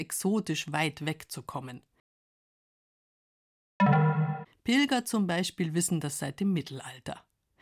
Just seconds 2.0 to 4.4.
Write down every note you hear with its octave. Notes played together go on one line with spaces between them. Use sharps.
G3
D3
D#3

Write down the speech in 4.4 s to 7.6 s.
Pilger zum Beispiel wissen das seit dem Mittelalter.